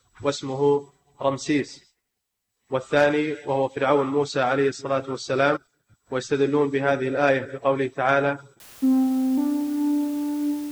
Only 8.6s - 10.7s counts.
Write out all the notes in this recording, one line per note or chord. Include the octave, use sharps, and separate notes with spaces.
C4
D4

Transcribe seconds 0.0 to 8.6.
واسمه رمسيس والثاني وهو فرعون موسى عليه الصلاة والسلام ويستدلون بهذه الآية بقوله تعالى